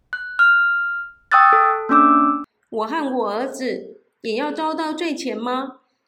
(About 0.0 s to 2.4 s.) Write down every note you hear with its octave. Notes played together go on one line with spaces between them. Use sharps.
F#6
F6
G5 C#6 D#6 E6 F#6 A6
A4
A#3 C#4 D4 D6 E6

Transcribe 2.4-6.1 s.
我和我儿子也要遭到罪前吗？”